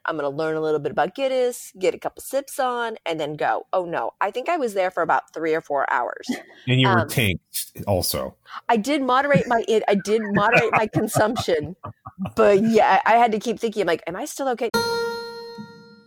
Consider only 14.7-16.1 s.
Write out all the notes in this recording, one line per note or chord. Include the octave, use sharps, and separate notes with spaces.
A#4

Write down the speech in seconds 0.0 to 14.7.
I'm going to learn a little bit about Guinness, get a couple sips on, and then go. Oh no, I think I was there for about three or four hours. And you were um, tanked also. I did moderate my it. I did moderate my consumption, but yeah, I had to keep thinking. I'm like, am I still okay?